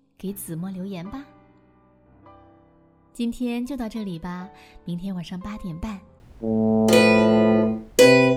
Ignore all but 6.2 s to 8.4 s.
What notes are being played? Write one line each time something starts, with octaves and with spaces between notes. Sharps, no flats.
A2
F3 B4
C3 B4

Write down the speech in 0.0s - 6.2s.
给子墨留言吧。今天就到这里吧，明天晚上八点半，